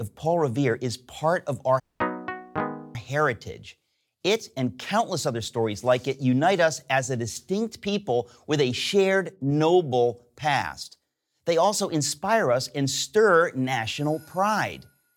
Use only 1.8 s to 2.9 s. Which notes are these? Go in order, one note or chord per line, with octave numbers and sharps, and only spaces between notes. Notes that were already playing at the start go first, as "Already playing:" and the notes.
F#3 B3 D#4
F#4
D#3 G#3 B3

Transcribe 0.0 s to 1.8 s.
of Paul Revere is part of our